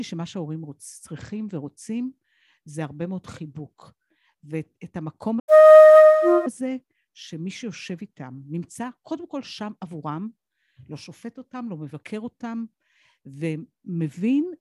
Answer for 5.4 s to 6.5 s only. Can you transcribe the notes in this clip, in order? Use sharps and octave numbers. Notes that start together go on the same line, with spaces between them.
D#5
F4